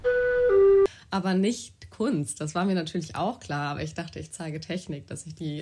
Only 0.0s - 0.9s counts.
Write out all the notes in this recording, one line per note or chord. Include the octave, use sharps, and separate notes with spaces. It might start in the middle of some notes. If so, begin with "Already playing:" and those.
B4
G4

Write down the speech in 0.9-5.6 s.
aber nicht Kunst. Das war mir natürlich auch klar, aber ich dachte, ich zeige Technik, dass ich die